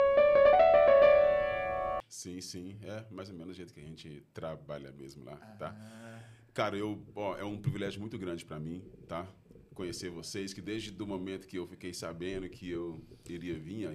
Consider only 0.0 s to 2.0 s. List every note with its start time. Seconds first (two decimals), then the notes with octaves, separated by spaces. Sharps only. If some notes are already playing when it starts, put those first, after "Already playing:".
Already playing: C#5
0.17 D5
0.35 C#5
0.45 D5
0.53 F#5
0.59 E5
0.74 D5
0.88 C#5
1.02 D5